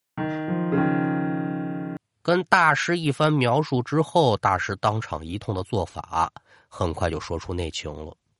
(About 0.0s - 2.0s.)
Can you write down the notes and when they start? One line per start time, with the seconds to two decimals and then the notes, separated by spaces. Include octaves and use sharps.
0.17 D#3
0.48 F3
0.72 C#3
0.78 D#3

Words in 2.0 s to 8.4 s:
跟大师一番描述之后，大师当场一通的做法，很快就说出内情了。